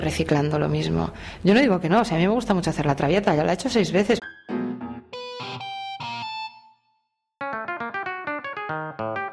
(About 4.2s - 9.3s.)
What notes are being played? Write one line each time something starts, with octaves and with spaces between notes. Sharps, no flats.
G6 G#6
B2 F3 F#3 G#3 A3 B3
E2 A#2
B4
B2 G4
G5
D#2 A#2
A5
C#4
A3
F4
A#3
G4
F#4
D4
C#5
G#4
D#3
A2
G4